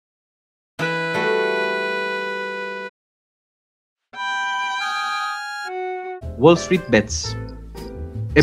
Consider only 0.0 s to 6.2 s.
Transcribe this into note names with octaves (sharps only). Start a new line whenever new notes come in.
E3 E4 B4
G3 A3 F#4
G5 B5
G#5 D#6 F6
F#4 F#5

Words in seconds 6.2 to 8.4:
Wall Street Bets. O